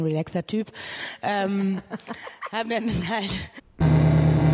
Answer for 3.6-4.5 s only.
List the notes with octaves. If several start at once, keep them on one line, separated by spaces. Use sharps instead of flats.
E2 B2 D#3
D#3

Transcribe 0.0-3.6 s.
relaxer Typ. Ähm, haben dann halt